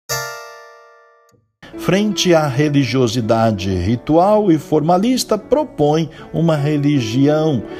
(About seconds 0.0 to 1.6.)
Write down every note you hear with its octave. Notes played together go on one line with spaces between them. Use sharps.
A#4 D5 E5 F5 A5